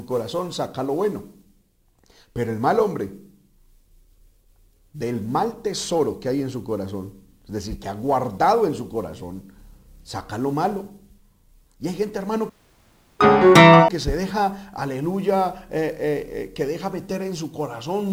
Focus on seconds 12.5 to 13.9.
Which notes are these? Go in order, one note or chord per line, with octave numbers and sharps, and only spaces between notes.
C#2 D3 G#4 D#6
F#3 C#4 F#4
G2 E3 E4 A#5
F#5 D6